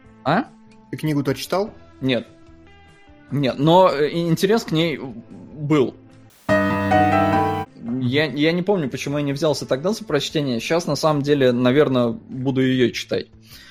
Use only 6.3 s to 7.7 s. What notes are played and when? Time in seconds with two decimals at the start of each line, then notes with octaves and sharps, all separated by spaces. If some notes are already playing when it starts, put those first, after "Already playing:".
6.49 G2 D#5
6.70 G2
6.91 D#3 D#5 F#5
7.12 D#3 E5 G5
7.32 A3 G5 B5